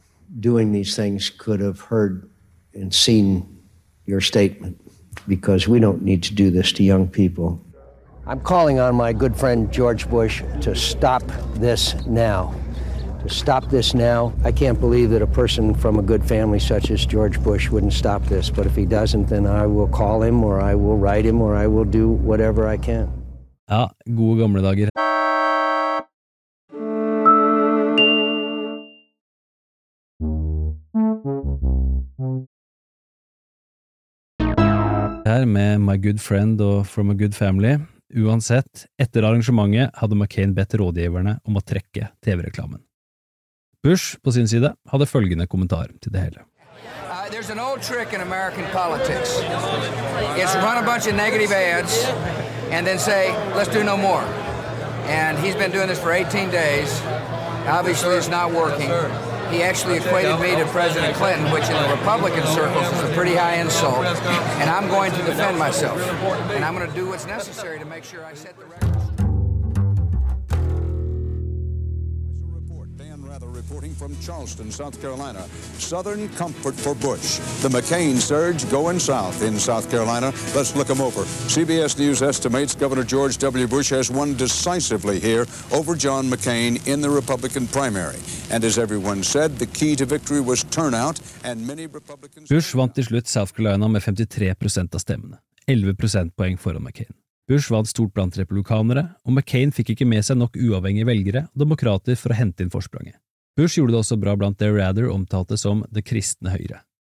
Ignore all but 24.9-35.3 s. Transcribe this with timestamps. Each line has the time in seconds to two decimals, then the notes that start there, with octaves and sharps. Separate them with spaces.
24.97 D#4 C#5 E5 G5 G6
26.74 A3 D4
27.26 E6
27.98 F7
30.20 D#2
30.94 A3
31.24 C#3
31.43 C#2
31.61 C2
32.18 C3
34.40 A#1 A3 D#4
34.57 G#1 C#2 G#2 E4 E6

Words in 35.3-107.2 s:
her med My Good Friend og From a Good Family. Uansett, etter arrangementet hadde McCain bedt rådgiverne om å trekke TV-reklamen. Bush på sin side hadde følgende kommentar til det hele. Uh, there's an old trick in American politics. It's run a bunch of negative ads and then say, let's do no more. And he's been doing this for 18 days. Obviously, it's not working. He actually equated me to President Clinton, which in the Republican circles is a pretty high insult. And I'm going to defend myself. And I'm going to do what's necessary to make sure I set the record. from Charleston, South Carolina. Southern comfort for Bush. The McCain surge going south in South Carolina. Let's look them over. CBS News estimates Governor George W. Bush has won decisively here over John McCain in the Republican primary. And as everyone said, the key to victory was turnout, and many Republicans... Bush vant til slutt South Carolina med 53 av stemmene, 11 prosentpoeng foran McCain. Bush vant stort blant republikanere, og McCain fikk ikke med seg nok uavhengige velgere og demokrater for å hente inn forspranget. Bush gjorde det også bra blant det Rather omtalte som det kristne høyre.